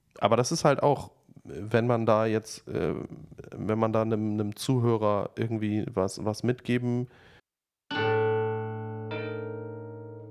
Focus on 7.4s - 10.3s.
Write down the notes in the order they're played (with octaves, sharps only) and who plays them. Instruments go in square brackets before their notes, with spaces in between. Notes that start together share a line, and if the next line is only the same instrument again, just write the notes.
[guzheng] A2 D4 [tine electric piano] F#6
[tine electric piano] D#4 A#4